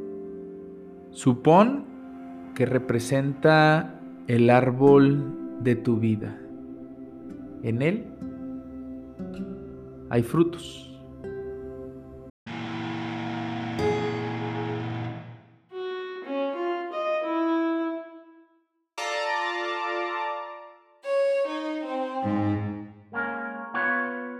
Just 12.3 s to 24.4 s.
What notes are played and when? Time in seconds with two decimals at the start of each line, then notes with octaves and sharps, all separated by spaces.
12.47 A#2 E3
13.79 G#4
15.72 F#4
16.24 C#4
16.55 F4
16.92 D#5
17.23 E4
18.98 F4 A4 D5 A5 A#5 D6
21.04 C#5
21.47 D#4
21.84 C4
22.23 G#2
23.12 G#3 A#3 C#4 A#4
23.74 B3 F4 B4 C#5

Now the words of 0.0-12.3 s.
Supón que representa el árbol de tu vida. En él hay frutos.